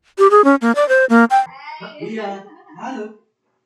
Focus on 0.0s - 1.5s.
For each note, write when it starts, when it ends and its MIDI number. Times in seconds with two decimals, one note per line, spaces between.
0.18 0.28 67
0.31 0.44 68
0.44 0.55 61
0.61 0.72 58
0.76 0.87 74
0.89 1.05 72
1.10 1.24 58
1.30 1.39 79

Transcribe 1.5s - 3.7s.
Hai. iya. Halo.